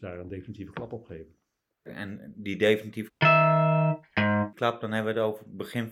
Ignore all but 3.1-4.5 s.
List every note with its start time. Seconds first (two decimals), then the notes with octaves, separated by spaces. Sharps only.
3.22 D#3 E5
4.17 G#2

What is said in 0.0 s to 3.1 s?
daar een definitieve klap op geven. En die definitieve